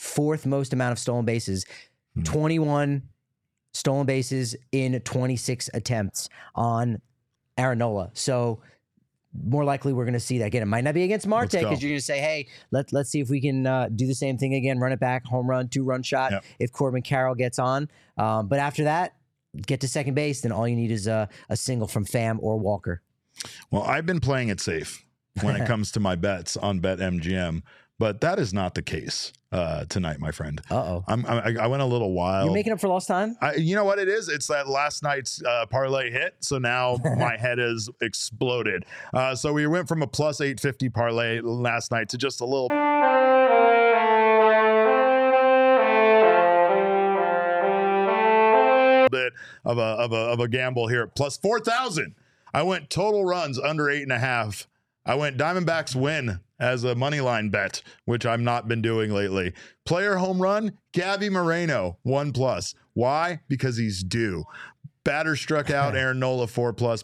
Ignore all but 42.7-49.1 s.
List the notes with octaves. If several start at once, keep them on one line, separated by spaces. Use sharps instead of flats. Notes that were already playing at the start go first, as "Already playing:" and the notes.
Already playing: D4
C4
A#3
A3
A3
C4
C4
A3
F3
G3
F3
G3
A3
C4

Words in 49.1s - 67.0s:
bit of a, of a, of a gamble here, plus 4,000. I went total runs under eight and a half. I went Diamondbacks win as a money line bet, which I've not been doing lately. Player home run, Gabby Moreno, one plus. Why? Because he's due. Batter struck out Aaron Nola four plus.